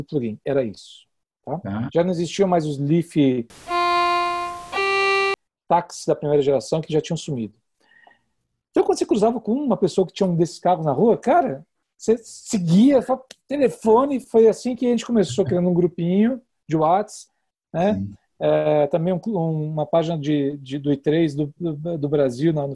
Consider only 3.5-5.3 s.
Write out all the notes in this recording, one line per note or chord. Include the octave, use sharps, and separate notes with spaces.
F4
G4